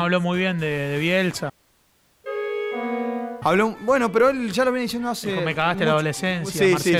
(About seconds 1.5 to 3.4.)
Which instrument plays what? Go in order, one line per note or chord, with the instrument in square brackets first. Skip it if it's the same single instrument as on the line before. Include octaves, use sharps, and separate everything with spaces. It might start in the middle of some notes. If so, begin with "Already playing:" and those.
[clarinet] G#4 [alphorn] A#4 [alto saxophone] C#5
[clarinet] A#3 [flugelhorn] B3